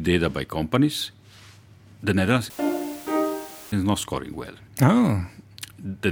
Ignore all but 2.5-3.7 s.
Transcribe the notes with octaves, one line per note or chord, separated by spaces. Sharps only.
D4 F4
D#4 G4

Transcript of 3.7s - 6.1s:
is not scoring well. Oh, The